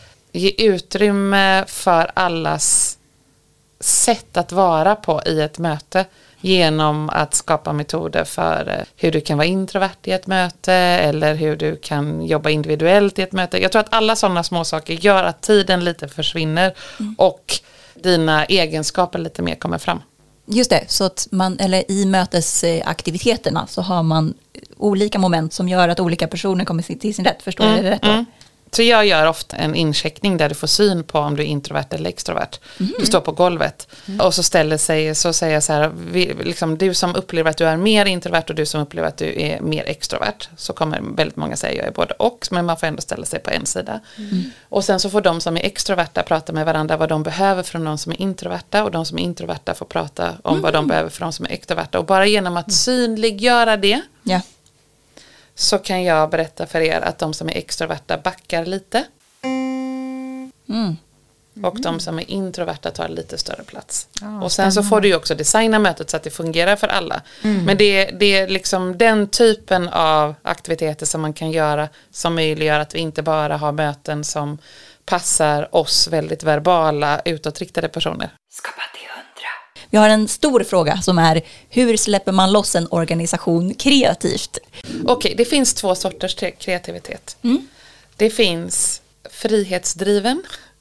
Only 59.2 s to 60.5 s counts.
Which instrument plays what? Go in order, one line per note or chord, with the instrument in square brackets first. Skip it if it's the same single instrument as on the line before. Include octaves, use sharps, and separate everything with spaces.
[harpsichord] C4